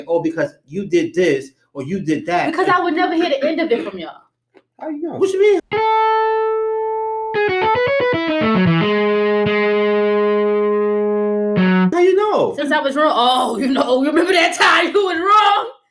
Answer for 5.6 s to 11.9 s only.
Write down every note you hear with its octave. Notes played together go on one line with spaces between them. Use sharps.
G#4
A4
G#4
F#4
A4
B4
C#5
B4
E4
D#4
A3
F#3
E3
G#3
G#3
F#3